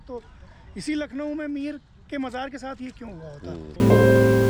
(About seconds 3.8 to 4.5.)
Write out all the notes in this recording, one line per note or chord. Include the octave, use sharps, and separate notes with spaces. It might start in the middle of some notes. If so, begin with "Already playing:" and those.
Already playing: A2 G3 C4
C5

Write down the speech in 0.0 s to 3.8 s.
तो इसी लखनऊ में मीर के मज़ार के साथ ये क्यों हुआ होता? हम्म।